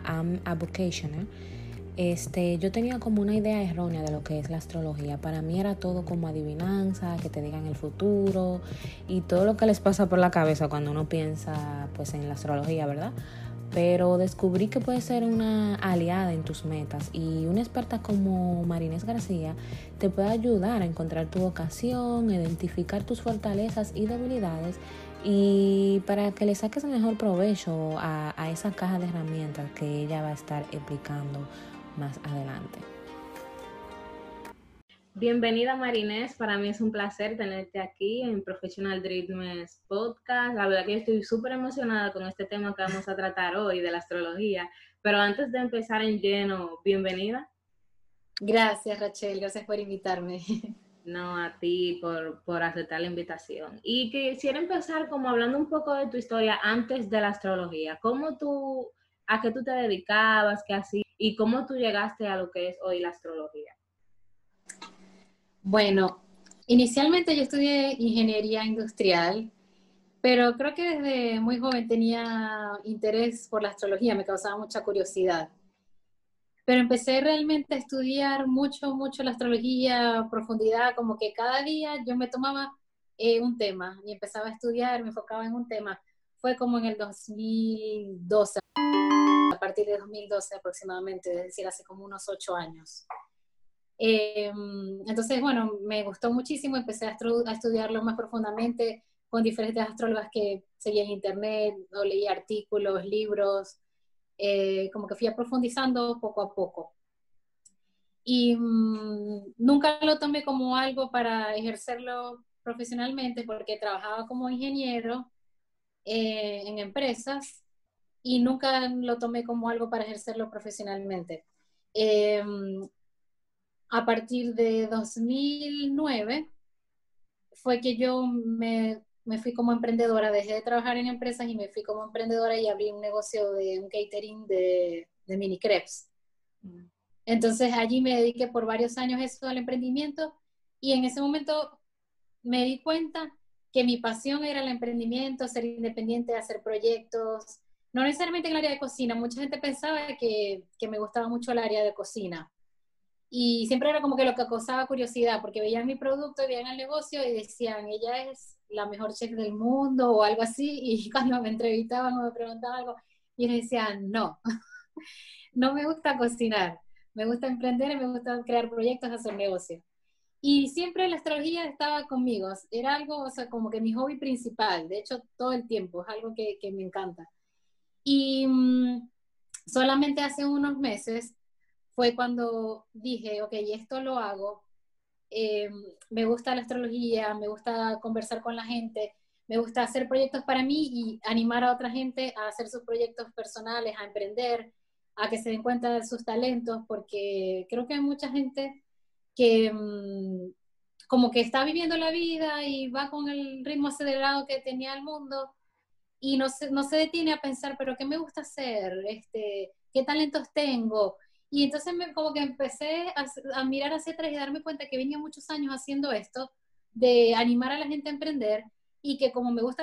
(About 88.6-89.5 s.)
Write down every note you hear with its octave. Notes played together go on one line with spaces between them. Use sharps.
D4 B5
G4 B5
D4 C6
G4 C#6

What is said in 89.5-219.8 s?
a partir de 2012 aproximadamente, es decir, hace como unos ocho años. Em, entonces, bueno, me gustó muchísimo, empecé a, estudiarlo más profundamente con diferentes astrólogas que seguía en internet, o leí artículos, libros, eh, como que fui profundizando poco a poco. Y mm, nunca lo tomé como algo para ejercerlo profesionalmente porque trabajaba como ingeniero eh, en empresas y nunca lo tomé como algo para ejercerlo profesionalmente. Em, a partir de 2009 fue que yo me, fui como emprendedora, dejé de trabajar en empresas y me fui como emprendedora y abrí un negocio de un catering de, mini crepes. Mm. Entonces allí me dediqué por varios años eso al emprendimiento y en ese momento me di cuenta que mi pasión era el emprendimiento, ser independiente, hacer proyectos, no necesariamente en el área de cocina, mucha gente pensaba que, que me gustaba mucho el área de cocina, y siempre era como que lo que causaba curiosidad, porque veían mi producto, veían el negocio y decían, ella es la mejor chef del mundo o algo así, y cuando me entrevistaban o me preguntaban algo, y les decían, no, no me gusta cocinar, me gusta emprender y me gusta crear proyectos, hacer negocio. Y siempre la astrología estaba conmigo, era algo, o sea, como que mi hobby principal, de hecho, todo el tiempo, es algo que, que me encanta. Y mm, solamente hace unos meses fue cuando dije, ok, esto lo hago, eh, me gusta la astrología, me gusta conversar con la gente, me gusta hacer proyectos para mí y animar a otra gente a hacer sus proyectos personales, a emprender, a que se den cuenta de sus talentos, porque creo que hay mucha gente que mm, como que está viviendo la vida y va con el ritmo acelerado que tenía el mundo y no se, no se detiene a pensar, pero ¿qué me gusta hacer? Este, ¿Qué talentos tengo? Y entonces me, como que empecé a, mirar hacia atrás y darme cuenta que venía muchos años haciendo esto, de animar a la gente a emprender, y que como me gusta